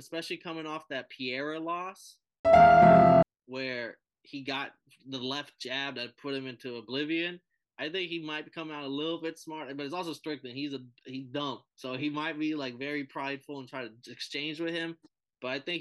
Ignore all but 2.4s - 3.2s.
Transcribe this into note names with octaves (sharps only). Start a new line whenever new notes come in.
E5
E2 F5
C3 F3 E5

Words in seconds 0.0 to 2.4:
especially coming off that Pereira loss,